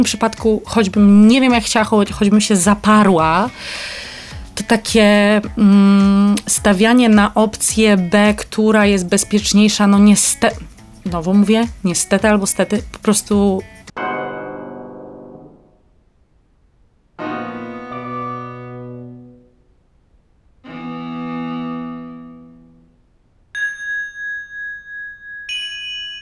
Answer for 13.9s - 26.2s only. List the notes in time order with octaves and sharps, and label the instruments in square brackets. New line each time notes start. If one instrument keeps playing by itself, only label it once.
[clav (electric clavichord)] G1 G#2 B2 C5 F#5
[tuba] A#2 [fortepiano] F3 D#4 F#4 [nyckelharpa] B3
[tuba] B2 [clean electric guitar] D5
[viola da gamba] E3 B3
[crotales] G#6
D#7 F#7